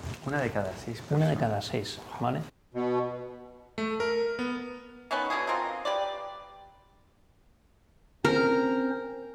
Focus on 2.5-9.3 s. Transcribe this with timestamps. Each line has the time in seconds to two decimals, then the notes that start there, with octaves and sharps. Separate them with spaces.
2.74 B2
3.78 A3
4.00 A#4
4.39 B3
5.11 D#3 B3 C#4 B4
5.30 B2 D3 B3 G#4
5.47 C4 F4 A#4 D#5
5.85 G4 B4 D5
8.25 C4 C#4 A#4 C5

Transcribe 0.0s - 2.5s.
Una de cada seis. Personas. Una de cada seis. ¿vale?